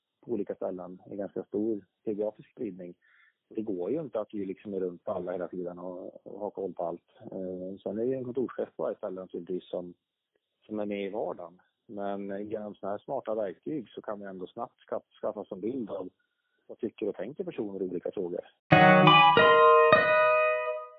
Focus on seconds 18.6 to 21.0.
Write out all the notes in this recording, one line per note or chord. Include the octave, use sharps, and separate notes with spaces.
D#3 F#3 C#5 D#5 F#5
G#5 B5 D6
A#4 D#5 C6
B4 D#5